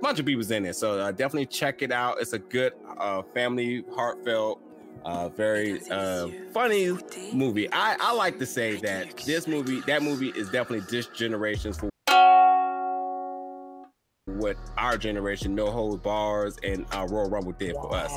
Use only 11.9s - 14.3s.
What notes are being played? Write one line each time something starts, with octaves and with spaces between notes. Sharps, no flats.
C#4 F#4